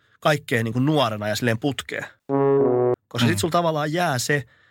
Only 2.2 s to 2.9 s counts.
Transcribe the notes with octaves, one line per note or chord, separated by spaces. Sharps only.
C#3
B2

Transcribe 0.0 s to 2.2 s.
kaikkea niin kuin nuorena ja silleen putkeen.